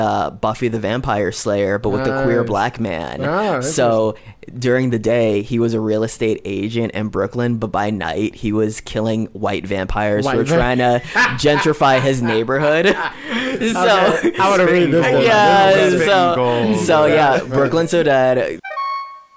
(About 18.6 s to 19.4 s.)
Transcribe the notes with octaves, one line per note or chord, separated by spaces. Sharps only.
G5
D#5
C#6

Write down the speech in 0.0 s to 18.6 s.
uh, Buffy the Vampire Slayer, but with a queer black man. Ah, so during the day, he was a real estate agent in Brooklyn, but by night, he was killing white vampires White who were trying to gentrify his neighborhood. so I want to read this one. yeah, Spitting so, gold. so yeah, Brooklyn So Dead.